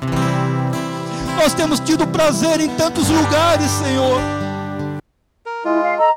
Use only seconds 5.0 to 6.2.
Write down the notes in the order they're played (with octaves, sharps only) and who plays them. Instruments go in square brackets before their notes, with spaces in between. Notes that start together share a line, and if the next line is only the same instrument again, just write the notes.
[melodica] A#4
[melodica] G#3 F4 [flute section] E4
[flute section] F5
[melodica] A4 [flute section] D#5 A#5